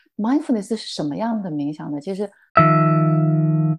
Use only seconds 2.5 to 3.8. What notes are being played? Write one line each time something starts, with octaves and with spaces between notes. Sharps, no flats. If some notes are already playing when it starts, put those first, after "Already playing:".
D#3 F3 E5